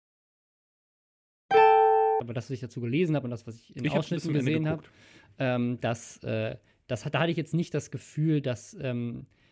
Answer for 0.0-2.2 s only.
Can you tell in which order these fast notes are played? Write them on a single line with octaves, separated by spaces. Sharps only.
G5 A4 A5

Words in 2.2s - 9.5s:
Aber das, was ich dazu gelesen habe und das, was ich in ich Ausschnitten gesehen habe, ähm, das, äh, das, da hatte ich jetzt nicht das Gefühl, dass ähm,